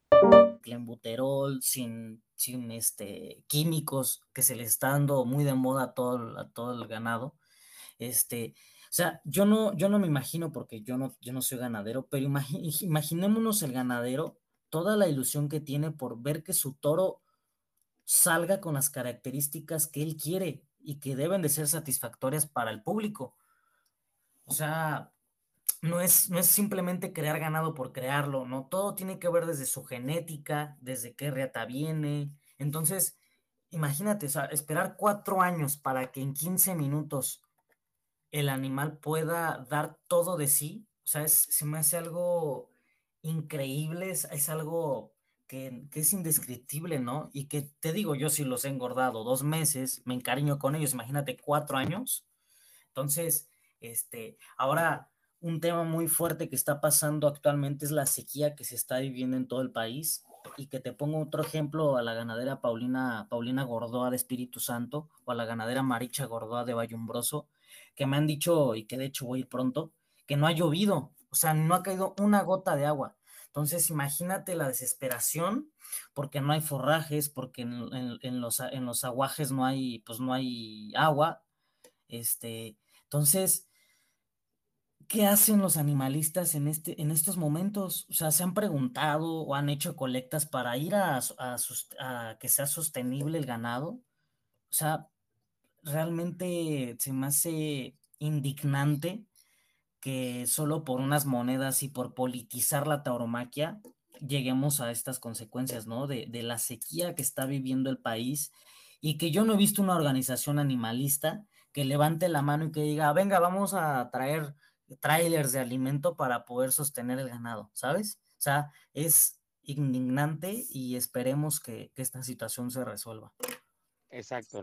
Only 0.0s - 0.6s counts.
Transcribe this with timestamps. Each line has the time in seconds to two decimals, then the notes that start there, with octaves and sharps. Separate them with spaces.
0.12 D5
0.22 G3 A#3
0.32 D5